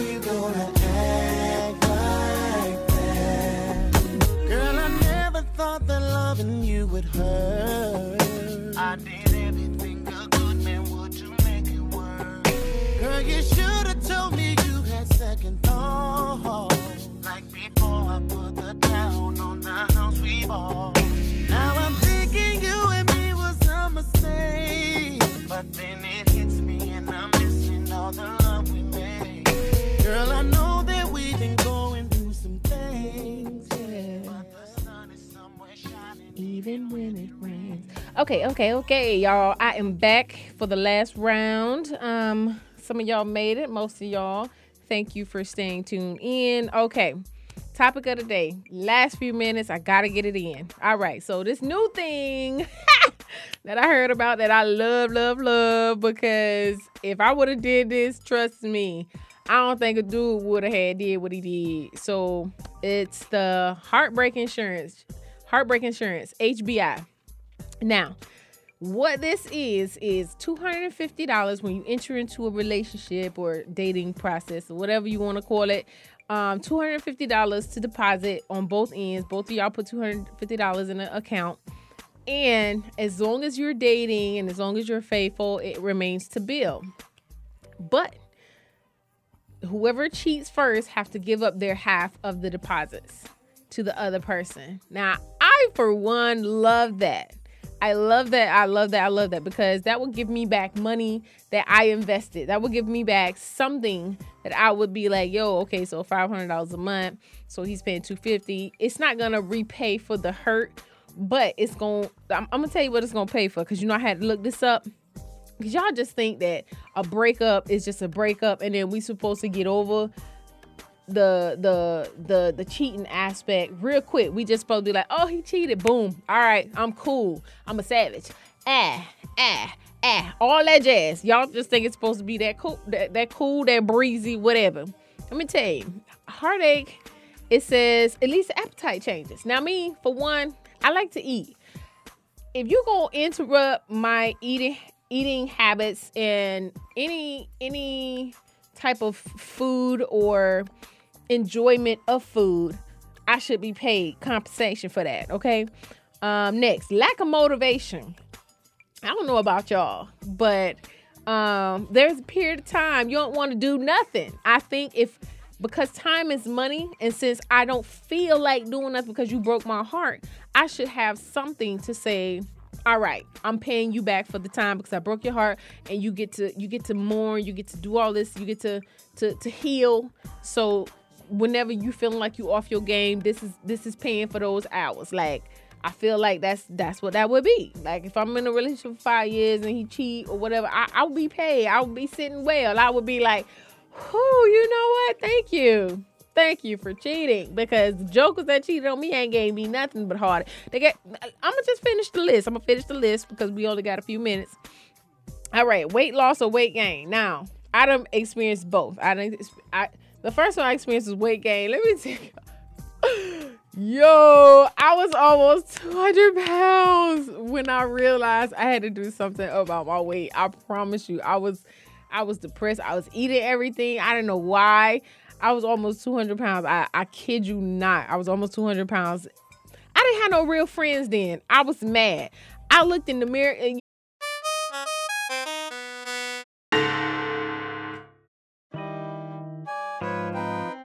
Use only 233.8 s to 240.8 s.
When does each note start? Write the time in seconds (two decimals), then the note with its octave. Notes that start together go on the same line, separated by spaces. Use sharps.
234.22 D5
234.44 D#5
234.72 C#4
234.86 D#5
235.09 G#5
235.30 C4
235.46 D#4
235.71 B3
236.05 B3
236.72 C#2 G#2 A4 A#6 F7
238.74 D#3 G3 E4 D#5
239.67 D5 G#5
240.01 G#2 F3 B4 C#5
240.34 C4 D#4 B4 G5